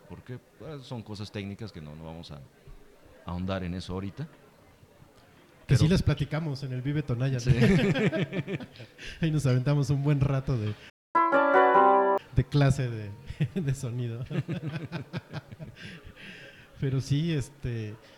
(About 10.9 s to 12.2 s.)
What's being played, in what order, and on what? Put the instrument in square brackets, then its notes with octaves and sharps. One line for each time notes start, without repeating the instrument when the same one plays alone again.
[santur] E4 C6
C#4 D5 A5
F#4 B4 D5
G3 C4 C6